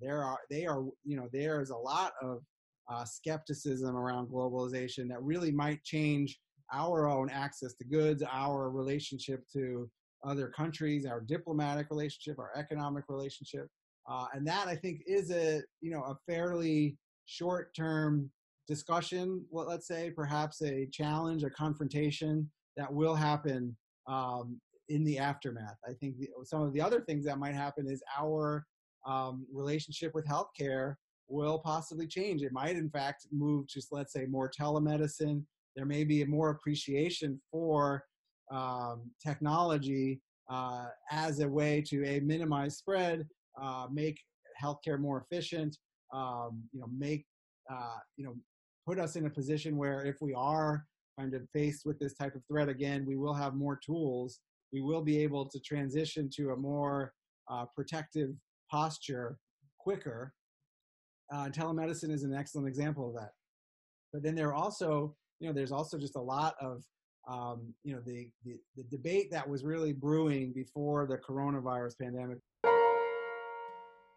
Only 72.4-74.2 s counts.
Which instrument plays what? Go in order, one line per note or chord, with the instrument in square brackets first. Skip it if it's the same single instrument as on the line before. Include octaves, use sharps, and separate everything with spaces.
[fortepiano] A#4 C#5 F5 A#5 B5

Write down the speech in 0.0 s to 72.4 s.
There are they are you know there is a lot of uh, skepticism around globalization that really might change our own access to goods, our relationship to other countries, our diplomatic relationship, our economic relationship, uh, and that I think is a you know a fairly short term discussion, well, let's say, perhaps a challenge, a confrontation that will happen um, in the aftermath. I think the, some of the other things that might happen is our um, relationship with healthcare will possibly change. It might, in fact, move to, let's say, more telemedicine. There may be more appreciation for um, technology uh, as a way to a minimize spread, uh, make healthcare more efficient, um, you know, make uh, you know put us in a position where if we are kind of faced with this type of threat again, we will have more tools. We will be able to transition to a more uh, protective posture quicker. Uh, telemedicine is an excellent example of that. But then there are also, you know, there's also just a lot of, um, you know, the, the, the debate that was really brewing before the coronavirus pandemic